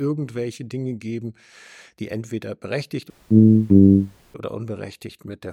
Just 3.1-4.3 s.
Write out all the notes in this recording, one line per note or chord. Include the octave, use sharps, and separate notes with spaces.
A2
G2